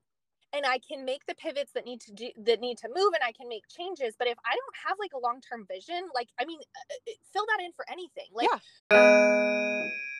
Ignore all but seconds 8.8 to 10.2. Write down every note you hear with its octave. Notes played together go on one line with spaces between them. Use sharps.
G#3 B3 G#6 D7 D#7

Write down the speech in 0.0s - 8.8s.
And I can make the pivots that need to do that need to move and I can make changes but if I don't have like a long-term vision like I mean uh, uh fill that in for anything. Like yeah